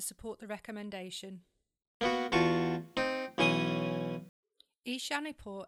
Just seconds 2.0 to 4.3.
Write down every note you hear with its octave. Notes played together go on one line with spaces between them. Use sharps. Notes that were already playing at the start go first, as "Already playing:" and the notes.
A#3 B3 F#4
E2 F4 F#4 A5 C#6
C4 D#4
B1 E3 C#4 G#5 C6 D#6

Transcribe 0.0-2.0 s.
support the recommendation.